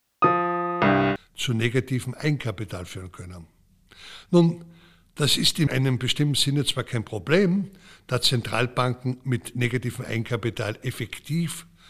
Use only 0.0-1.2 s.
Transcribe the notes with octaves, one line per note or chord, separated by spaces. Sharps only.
F3 D#6
C2 G2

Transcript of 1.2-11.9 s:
zu negativem Eigenkapital führen können. Nun, das ist in einem bestimmten Sinne zwar kein Problem, da Zentralbanken mit negativem Eigenkapital effektiv